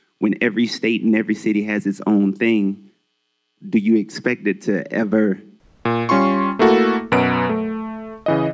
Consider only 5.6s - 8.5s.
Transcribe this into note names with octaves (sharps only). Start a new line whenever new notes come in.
A#2
G3 C#4 F4 C6 C#6
A3 A#3 E4 F#4 A4
F#2 B2 F#3 B4 D7
A3
C#3 E3 D#5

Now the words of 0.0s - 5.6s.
when every state and every city has its own thing do you expect it to ever